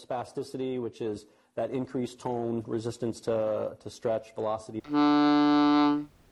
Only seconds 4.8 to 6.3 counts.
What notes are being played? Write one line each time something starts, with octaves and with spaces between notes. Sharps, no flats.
D3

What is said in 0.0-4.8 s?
spasticity, which is that increased tone, resistance to, to stretch, velocity